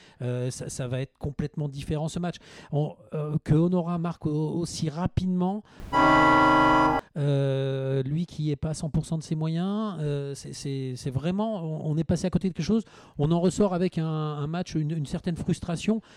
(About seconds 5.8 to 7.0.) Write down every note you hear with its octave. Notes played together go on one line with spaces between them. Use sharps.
C3 D#3 C#4 B5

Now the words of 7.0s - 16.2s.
euh, lui qui n'est pas à 100% de ses moyens, c'est- vraiment, on, on est passé à côté de quelque chose. On en ressort avec un, un match, une, une certaine frustration